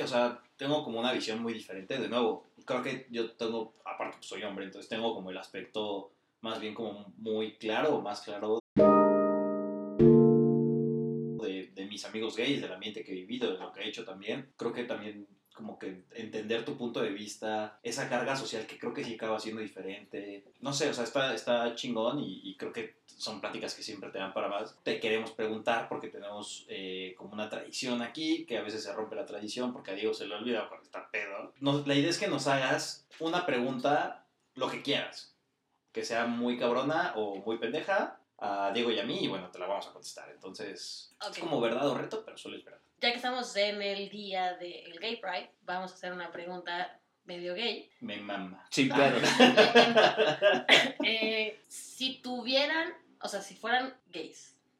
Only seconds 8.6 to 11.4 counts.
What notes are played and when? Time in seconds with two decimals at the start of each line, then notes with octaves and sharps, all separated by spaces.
8.77 G#3 D4 G4 A#4 D#5
9.99 D3 A#3 F4 A4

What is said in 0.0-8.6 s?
o sea, tengo como una visión muy diferente, de nuevo, creo que yo tengo, aparte pues, soy hombre, entonces tengo como el aspecto más bien como muy claro, más claro